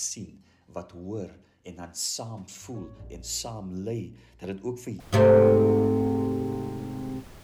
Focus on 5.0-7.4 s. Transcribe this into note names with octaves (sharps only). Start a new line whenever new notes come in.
G#2 C3 A3